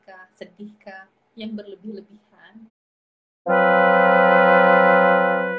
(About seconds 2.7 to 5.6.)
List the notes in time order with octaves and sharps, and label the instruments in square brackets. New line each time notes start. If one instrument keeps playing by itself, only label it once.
[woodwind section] F3 F#3 C4 F4 B4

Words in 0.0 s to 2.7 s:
kah, sedih kah, yang berlebih-lebihan,